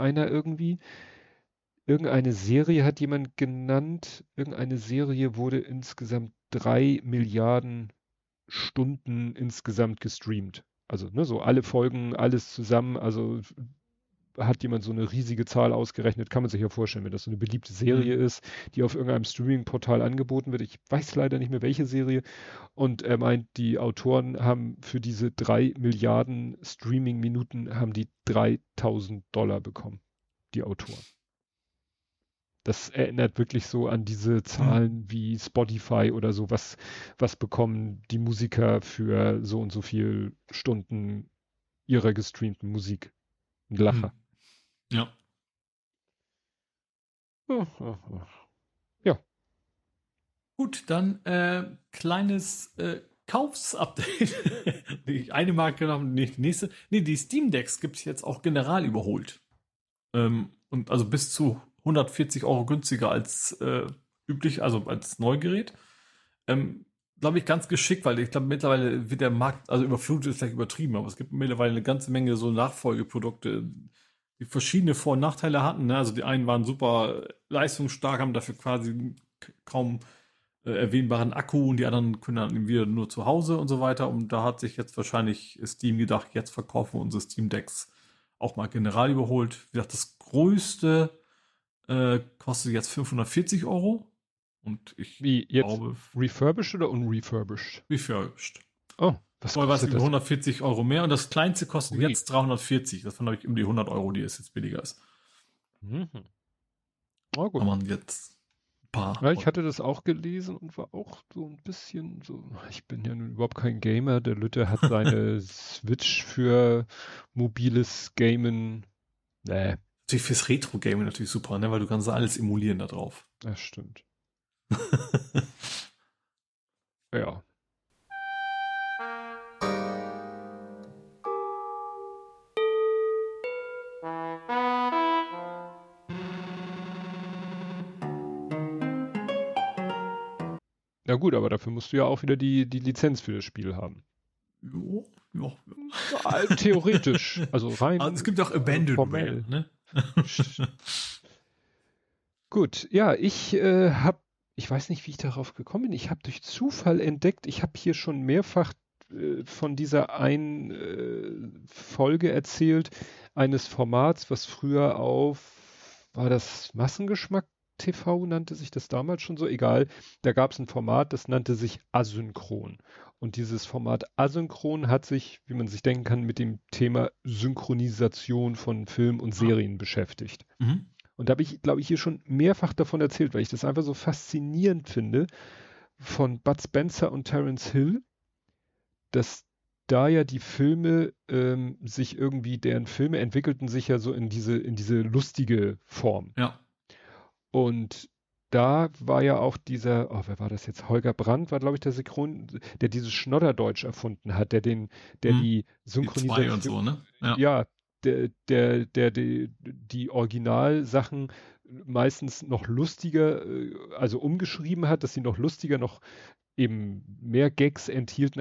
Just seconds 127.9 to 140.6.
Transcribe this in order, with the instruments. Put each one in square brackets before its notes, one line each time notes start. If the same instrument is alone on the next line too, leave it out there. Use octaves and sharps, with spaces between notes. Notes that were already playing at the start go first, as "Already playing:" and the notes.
[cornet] G5
A#3
[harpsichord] G#2 G3 A#3 D#4 C#6 D6
[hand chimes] G4 A#4 G#5 D6
A4
B4
[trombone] E3
B3
E4
F3
[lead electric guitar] F3 F#3
[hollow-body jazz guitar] D2
D#3
C4
G#3
C#5
G5
F#3
A#4
E2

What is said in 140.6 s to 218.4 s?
Ja gut, aber dafür musst du ja auch wieder die, die Lizenz für das Spiel haben. Jo, ja. ja. Theoretisch. Also rein. Also es gibt auch Abandoned formell. ne? gut, ja, ich äh, habe, ich weiß nicht, wie ich darauf gekommen bin. Ich habe durch Zufall entdeckt, ich habe hier schon mehrfach äh, von dieser einen äh, Folge erzählt, eines Formats, was früher auf, war das Massengeschmack TV nannte sich das damals schon so, egal. Da gab es ein Format, das nannte sich Asynchron. Und dieses Format Asynchron hat sich, wie man sich denken kann, mit dem Thema Synchronisation von Film und Serien beschäftigt. Mhm. Und da habe ich, glaube ich, hier schon mehrfach davon erzählt, weil ich das einfach so faszinierend finde, von Bud Spencer und Terence Hill, dass da ja die Filme ähm, sich irgendwie, deren Filme entwickelten sich ja so in diese, in diese lustige Form. Ja. Und da war ja auch dieser, oh, wer war das jetzt? Holger Brandt war, glaube ich, der Synchron, der dieses Schnodderdeutsch erfunden hat, der den, der hm. die Synchronisation. Die und so, ne? Ja. ja, der, der, der, die, die Originalsachen meistens noch lustiger, äh, also umgeschrieben hat, dass sie noch lustiger, noch eben mehr Gags enthielten